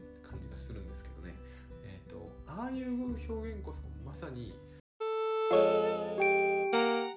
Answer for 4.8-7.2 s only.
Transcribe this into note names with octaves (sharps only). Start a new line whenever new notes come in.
A4
F2 G#3 F4 C#5
G4 G5 D7
A#3 F#5 A#5